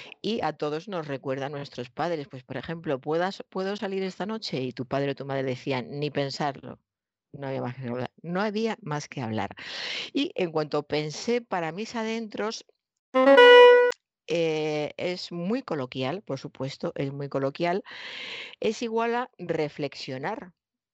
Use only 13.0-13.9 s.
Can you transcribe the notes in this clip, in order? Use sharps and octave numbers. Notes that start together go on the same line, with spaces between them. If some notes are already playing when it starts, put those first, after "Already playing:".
C4
C#4
B4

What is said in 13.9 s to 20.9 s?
eh, es muy coloquial, por supuesto, es muy coloquial, es igual a reflexionar.